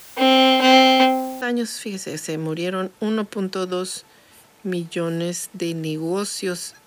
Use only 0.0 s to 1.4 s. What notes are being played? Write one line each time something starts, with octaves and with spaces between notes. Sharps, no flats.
C4
C4